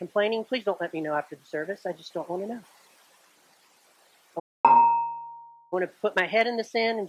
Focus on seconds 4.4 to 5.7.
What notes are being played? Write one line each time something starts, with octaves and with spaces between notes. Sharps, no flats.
A#5